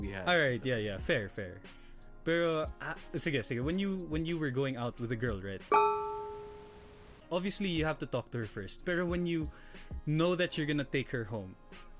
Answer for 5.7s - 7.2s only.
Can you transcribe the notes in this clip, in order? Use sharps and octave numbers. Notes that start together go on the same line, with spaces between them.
G#4 A5 E6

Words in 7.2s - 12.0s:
Obviously, you have to talk to her first. Pero when you know that you're gonna take her home,